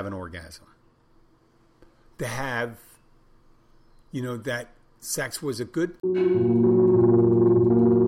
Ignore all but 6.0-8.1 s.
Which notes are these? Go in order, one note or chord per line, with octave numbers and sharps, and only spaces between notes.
F#3
F4
A#2
A#3
F#3
F4
A#2
A#3
F#3
F4
A#2
A#3
F#3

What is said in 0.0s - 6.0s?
an orgasm, to have, you know, that sex was a good